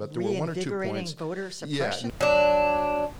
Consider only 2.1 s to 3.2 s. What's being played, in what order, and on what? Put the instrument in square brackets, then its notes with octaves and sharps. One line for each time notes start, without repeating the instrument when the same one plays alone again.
[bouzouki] F#3 D4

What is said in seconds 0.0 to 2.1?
But there were one or two points. voter suppression.